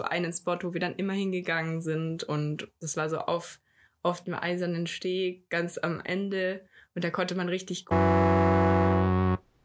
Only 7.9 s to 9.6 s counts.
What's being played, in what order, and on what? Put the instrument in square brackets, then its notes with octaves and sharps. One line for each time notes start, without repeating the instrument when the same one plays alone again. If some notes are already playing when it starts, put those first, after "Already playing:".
[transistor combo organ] F#2 [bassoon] E3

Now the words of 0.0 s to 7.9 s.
einen Spot, wo wir dann immer hingegangen sind und das war so auf, auf dem eisernen Steg ganz am Ende und da konnte man richtig